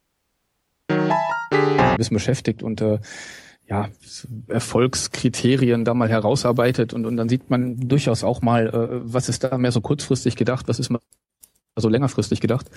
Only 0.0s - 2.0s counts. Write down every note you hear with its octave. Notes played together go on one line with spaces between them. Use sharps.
D#3 F#3
E5 G#5 A5 B5
A#5 F6
D3 G4 G#4 B6
B1 F2 C3 C5 G5 G#5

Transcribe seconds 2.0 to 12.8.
bisschen beschäftigt und äh, ja, Erfolgskriterien da mal herausarbeitet und, und dann sieht man durchaus auch mal, äh, was ist da mehr so kurzfristig gedacht, was ist mal also längerfristig gedacht.